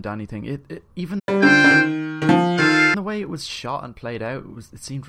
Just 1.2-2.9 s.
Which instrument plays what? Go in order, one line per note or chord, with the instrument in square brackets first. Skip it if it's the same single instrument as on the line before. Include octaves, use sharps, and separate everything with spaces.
[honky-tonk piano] G3
[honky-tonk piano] D3 [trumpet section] F4 C5 G5
[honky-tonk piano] D3
D#3
D#3
F3
[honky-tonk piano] D#3 [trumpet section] F4 A4 C5 F5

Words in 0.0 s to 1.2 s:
and Dany thing. It, it even